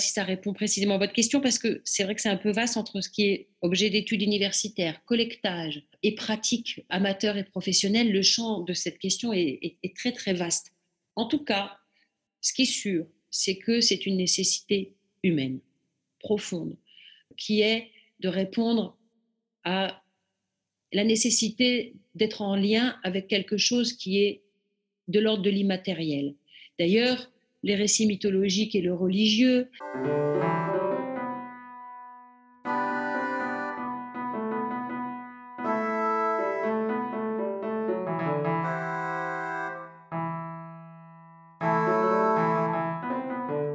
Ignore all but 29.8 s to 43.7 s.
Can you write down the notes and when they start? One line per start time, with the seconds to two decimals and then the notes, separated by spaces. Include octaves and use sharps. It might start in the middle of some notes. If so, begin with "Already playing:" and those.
Already playing: D4 G4 C5
29.94 C3
30.04 D3
30.34 F#3
30.41 E3
30.66 G3
30.73 F#3
30.81 G3
30.91 C4
31.16 B3
32.65 B3 D4 G4 B4 D5
32.90 B3
33.15 C4
33.40 B3
33.77 B3
34.14 B3
34.34 A3
34.51 B3
34.71 B3
34.89 B3
35.58 B3
35.64 A3 E4 A4 E5
36.38 G3
36.63 A3
36.89 B3
37.13 A3
37.38 G3
37.63 A3
37.88 F#3
38.07 E3
38.19 E3
38.26 D3
38.44 E3
38.63 E4 G4 C5 F#5
40.12 E3
41.61 E3 A3 E4 A4
41.87 F#3
42.03 F#3
42.11 G3
42.36 E3
42.55 E3
42.73 E3
43.03 B3
43.10 C4
43.30 B3
43.48 D3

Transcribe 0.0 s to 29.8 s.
si ça répond précisément à votre question, parce que c'est vrai que c'est un peu vaste entre ce qui est objet d'études universitaires, collectage et pratique amateur et professionnelle. Le champ de cette question est, est très, très vaste. En tout cas, Ce qui est sûr, c'est que c'est une nécessité humaine, profonde, qui est de répondre à la nécessité d'être en lien avec quelque chose qui est de l'ordre de l'immatériel. D'ailleurs, les récits mythologiques et le religieux,